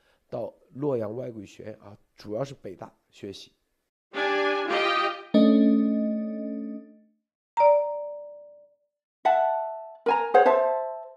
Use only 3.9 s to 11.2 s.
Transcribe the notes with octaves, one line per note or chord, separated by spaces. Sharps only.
D4 G4 G#5
F4 G4 D#5 G5
A3 C#4 D4 D#5
D5 A#5
E5 F#5 A5
A#4 G#5 A#5
G#4 C5 C#5 F#5
C5 E5 A5